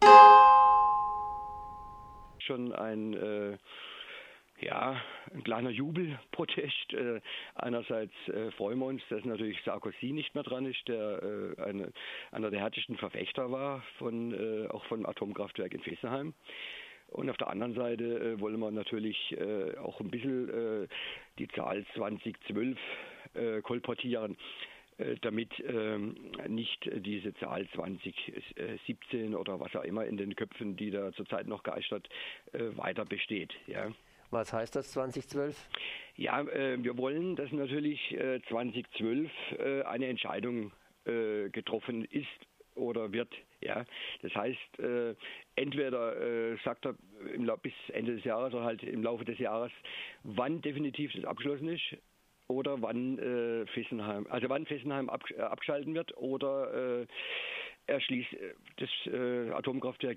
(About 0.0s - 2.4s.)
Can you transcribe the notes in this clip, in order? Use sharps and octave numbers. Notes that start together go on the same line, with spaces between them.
G#4 C5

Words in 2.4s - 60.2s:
schon ein ja, ein kleiner Jubelprotest. Äh, einerseits äh, freuen wir uns, dass natürlich Sarkozy nicht mehr dran ist, der äh, eine, einer der härtesten Verfechter war von äh, auch von Atomkraftwerk in Fessenheim. Und auf der anderen Seite äh, wollen wir natürlich äh, auch ein bisschen die Zahl 2012 äh, kolportieren damit ähm, nicht diese Zahl 2017 oder was auch immer in den Köpfen, die da zurzeit noch geistert, äh, weiter besteht. Ja. Was heißt das 2012? Ja, äh, wir wollen, dass natürlich äh, 2012 äh, eine Entscheidung äh, getroffen ist oder wird. Ja, das heißt, äh, entweder äh, sagt er bis Ende des Jahres oder halt im Laufe des Jahres, wann definitiv das abgeschlossen ist oder wann äh, Fessenheim, also wann Fessenheim ab, äh, abgeschalten wird oder äh, er schließt das äh, Atomkraftwerk